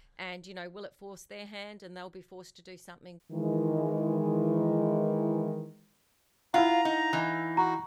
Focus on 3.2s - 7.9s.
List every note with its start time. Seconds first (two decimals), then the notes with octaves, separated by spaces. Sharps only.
3.32 D#3 E3 G#3
6.54 E4 F4 F5 F#5 A#5
6.85 D#4
7.13 E3 D#4
7.57 F#4 A#5